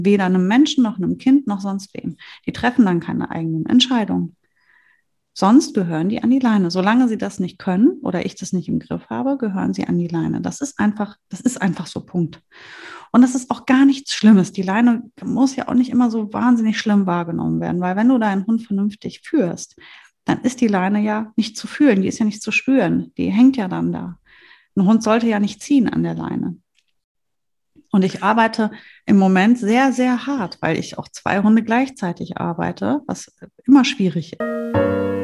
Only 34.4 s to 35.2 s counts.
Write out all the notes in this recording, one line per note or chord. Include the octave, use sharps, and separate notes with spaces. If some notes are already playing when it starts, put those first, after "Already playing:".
Already playing: A#3 D#5
G2 C#5